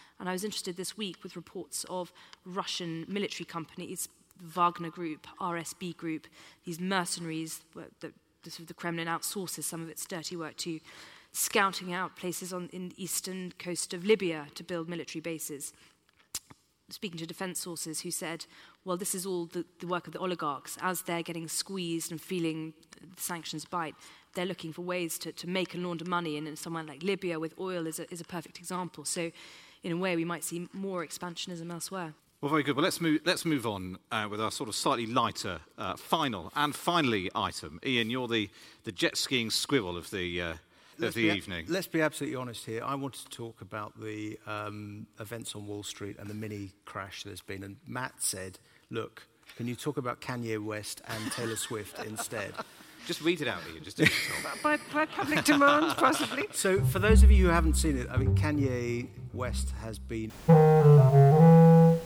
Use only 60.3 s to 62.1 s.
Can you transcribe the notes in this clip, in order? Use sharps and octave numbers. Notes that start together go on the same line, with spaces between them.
E3
D#3
D3
C3
C#3
D#3
E3